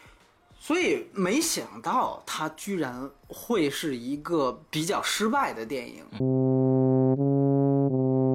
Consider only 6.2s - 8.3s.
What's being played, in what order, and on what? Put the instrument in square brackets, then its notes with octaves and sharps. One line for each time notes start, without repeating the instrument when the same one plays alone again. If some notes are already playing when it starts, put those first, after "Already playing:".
Already playing: [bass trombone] C3
C#3
C3